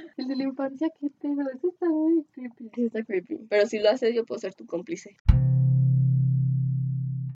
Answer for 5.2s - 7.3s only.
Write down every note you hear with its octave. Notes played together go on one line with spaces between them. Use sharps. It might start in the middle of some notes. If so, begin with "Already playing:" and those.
C3 E3